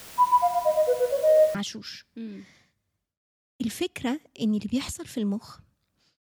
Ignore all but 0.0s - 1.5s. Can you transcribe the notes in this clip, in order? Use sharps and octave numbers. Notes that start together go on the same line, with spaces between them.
B5
B5
F5
F5
D#5
D#5
B4
B4
C#5
D#5